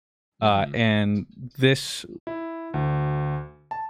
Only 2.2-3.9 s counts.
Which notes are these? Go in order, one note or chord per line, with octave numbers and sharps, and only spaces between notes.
E4
D2
A5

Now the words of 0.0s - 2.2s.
Uh, Mhm. and this